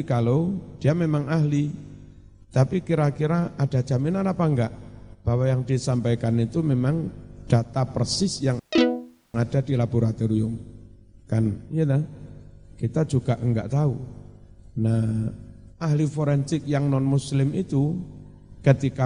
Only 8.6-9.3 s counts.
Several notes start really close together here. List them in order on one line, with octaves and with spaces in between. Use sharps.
D#5 E4 B3 B4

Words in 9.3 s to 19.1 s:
ada di laboratorium. Kan, iya kan? Kita juga enggak tahu. Nah, ahli forensik yang non muslim itu ketika